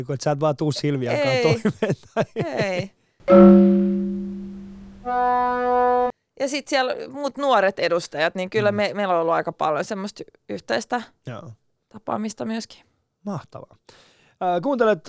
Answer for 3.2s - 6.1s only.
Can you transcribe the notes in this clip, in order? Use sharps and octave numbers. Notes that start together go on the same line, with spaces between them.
G3 F4 C#5
B3